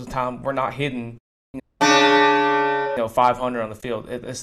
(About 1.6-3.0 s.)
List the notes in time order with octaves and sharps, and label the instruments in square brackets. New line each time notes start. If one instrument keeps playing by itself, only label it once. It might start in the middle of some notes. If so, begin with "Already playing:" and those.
[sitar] C#3 D4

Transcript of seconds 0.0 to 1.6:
the time, we're not hitting you